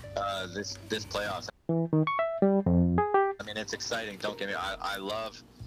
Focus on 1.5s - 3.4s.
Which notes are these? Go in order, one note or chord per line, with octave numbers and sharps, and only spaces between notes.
E3
D#3
C#6
E5
G3
F2
G#4
G4